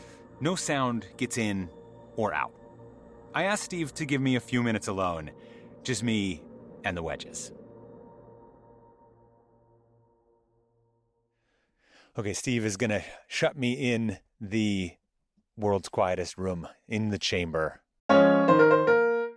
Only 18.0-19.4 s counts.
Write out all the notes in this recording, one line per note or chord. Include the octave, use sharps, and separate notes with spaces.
F3 G#3 C#4 C#5
D#3 C5
A#4
C5
A#3 A#4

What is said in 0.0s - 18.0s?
No sound gets in or out. I asked Steve to give me a few minutes alone, just me and the wedges. Okay, Steve is going to shut me in the world's quietest room in the chamber.